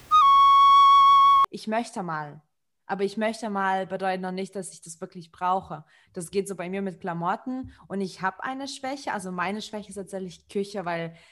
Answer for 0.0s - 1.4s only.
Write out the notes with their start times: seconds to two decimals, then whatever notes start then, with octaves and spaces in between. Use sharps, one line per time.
0.12 D#6
0.22 C#6